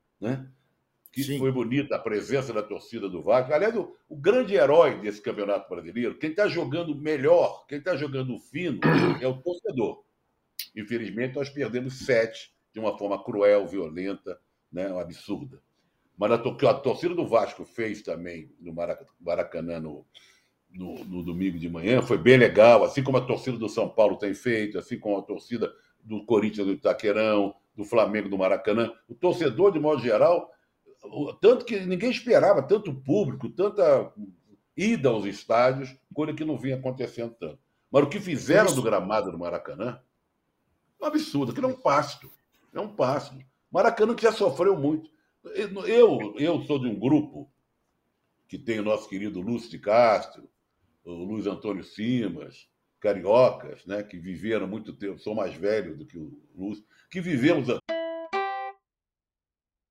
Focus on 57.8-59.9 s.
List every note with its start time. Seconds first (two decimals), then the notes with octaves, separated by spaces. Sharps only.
57.89 E4
58.33 G4 C5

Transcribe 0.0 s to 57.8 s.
né? que Sim. foi bonita a presença da torcida do Vasco. Aliás, o, o grande herói desse campeonato brasileiro, quem está jogando melhor, quem está jogando fino, é o torcedor. Infelizmente, nós perdemos sete de uma forma cruel, violenta, né, absurda. Mas a, a torcida do Vasco fez também no Maracanã no, no, no, domingo de manhã foi bem legal, assim como a torcida do São Paulo tem feito, assim como a torcida do Corinthians do Itaquerão, do Flamengo do Maracanã. O torcedor, de modo geral, tanto que ninguém esperava tanto público, tanta ida aos estádios, coisa que não vinha acontecendo tanto. Mas o que fizeram do gramado do Maracanã um absurdo, aquilo é um pasto. É um pasto. Maracanã que já sofreu muito. Eu, eu sou de um grupo que tem o nosso querido Lúcio de Castro, o Luiz Antônio Simas, cariocas, né, que viveram muito tempo, sou mais velho do que o Lúcio, que vivemos